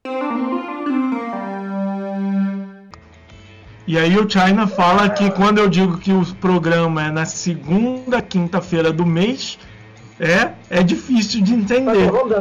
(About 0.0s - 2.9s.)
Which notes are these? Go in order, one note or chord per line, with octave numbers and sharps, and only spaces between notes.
C4
D4
A#3
C4
F4
D4
D4
C4
A#3
G3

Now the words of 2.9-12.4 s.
E aí o China fala que quando eu digo que o programa é na segunda quinta-feira do mês, é, é difícil de entender.